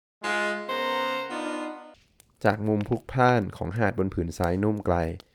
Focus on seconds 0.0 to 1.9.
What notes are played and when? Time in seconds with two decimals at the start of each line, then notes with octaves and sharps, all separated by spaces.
0.23 G#3 F4
0.69 C#3 B3 A#4 C5 F#5 A#5
1.30 B3 D4 D#4 F4